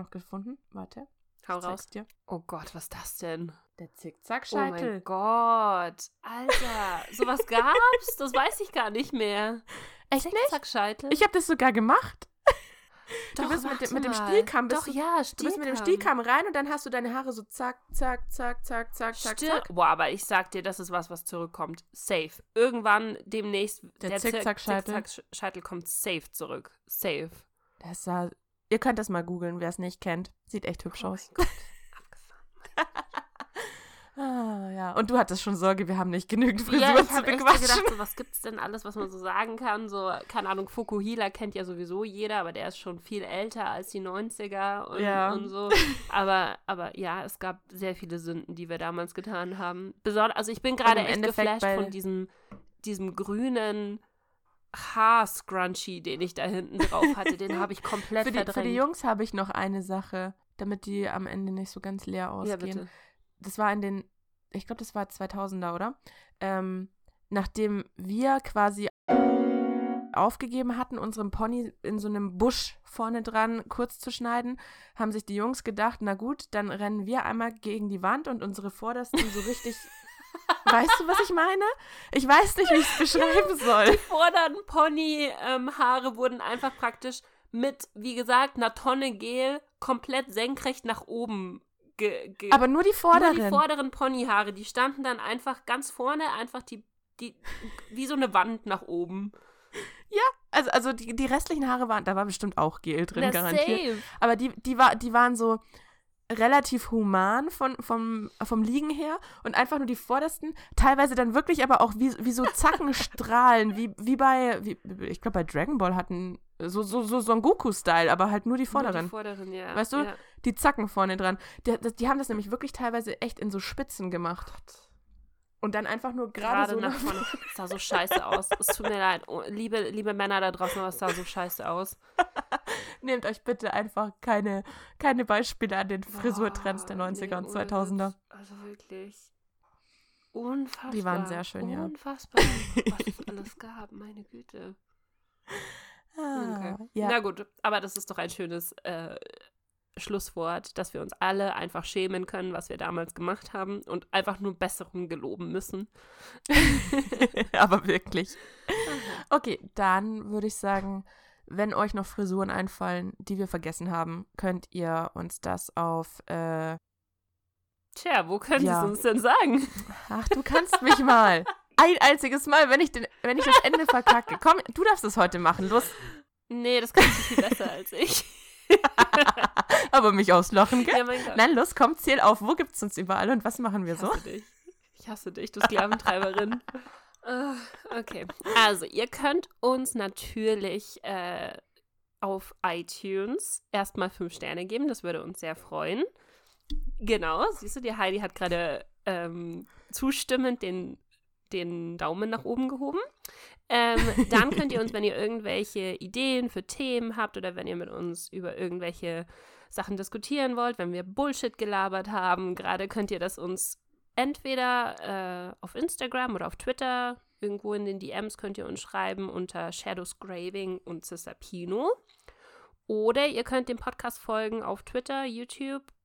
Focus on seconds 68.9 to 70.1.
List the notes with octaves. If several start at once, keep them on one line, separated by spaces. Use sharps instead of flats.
A#3 B3 C#4 F#4 F5 F#5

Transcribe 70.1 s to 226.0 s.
aufgegeben hatten, unseren Pony in so einem Busch vorne dran kurz zu schneiden, haben sich die Jungs gedacht, na gut, dann rennen wir einmal gegen die Wand und unsere Vordersten so richtig. weißt du, was ich meine? Ich weiß nicht, wie ich es beschreiben soll. Die vorderen Pony-Haare wurden einfach praktisch mit, wie gesagt, einer Tonne Gel komplett senkrecht nach oben ge ge Aber nur die Nur vorderen. die vorderen Ponyhaare, die standen dann einfach ganz vorne, einfach die, die, wie so eine Wand nach oben. also, also die, die restlichen Haare waren, da war bestimmt auch Gel drin, Na, garantiert. safe. Aber die, die, war, die waren so relativ human von, vom, vom Liegen her und einfach nur die vordersten, teilweise dann wirklich aber auch wie, wie so Zackenstrahlen, wie, wie bei, wie, ich glaube bei Dragon Ball hatten so, so, so Son Goku-Style, aber halt nur die Nur vorderen. Die vorderen, ja. Weißt du? Ja. Die Zacken vorne dran. Die, die haben das nämlich wirklich teilweise echt in so Spitzen gemacht. Und dann einfach nur gerade so nach vorne. Es sah so scheiße aus. Es tut mir leid. Oh, liebe, liebe Männer da draußen, aber es sah so scheiße aus. Nehmt euch bitte einfach keine, keine Beispiele an den Frisurtrends der Boah, 90er nee, und ohne 2000er. Witz. Also wirklich. Unfassbar. Die waren sehr schön, ja. Unfassbar, was es alles gab, meine Güte. Ah, Okay. ja. Na gut, aber das ist doch ein schönes äh, Schlusswort, dass wir uns alle einfach schämen können, was wir damals gemacht haben und einfach nur Besserung geloben müssen. Aber wirklich. Okay, dann würde ich sagen, wenn euch noch Frisuren einfallen, die wir vergessen haben, könnt ihr uns das auf. Äh, Tja, wo können Ja. Sie es uns denn sagen? ach, du kannst mich mal. Ein einziges Mal, wenn ich, den, wenn ich das Ende verkacke. Komm, du darfst es heute machen. Los. Nee, das kannst du viel besser als ich. Aber mich auslachen, gell? Ja, mein Gott. Nein, los, komm, zähl auf. Wo gibt's uns überall und was machen wir Ich so? hasse dich. Ich hasse dich, du Sklaventreiberin. Ah, okay. Also, ihr könnt uns natürlich äh, auf iTunes erstmal fünf Sterne geben. Das würde uns sehr freuen. Genau, siehst du, die Heidi hat gerade ähm, zustimmend den, den Daumen nach oben gehoben. Ähm, dann könnt ihr uns, wenn ihr irgendwelche Ideen für Themen habt oder wenn ihr mit uns über irgendwelche Sachen diskutieren wollt, wenn wir Bullshit gelabert haben, gerade könnt ihr das uns entweder äh, auf Instagram oder auf Twitter, irgendwo in den DMs könnt ihr uns schreiben unter Shadows Graving und Sister Pino. Oder ihr könnt dem Podcast folgen auf Twitter, YouTube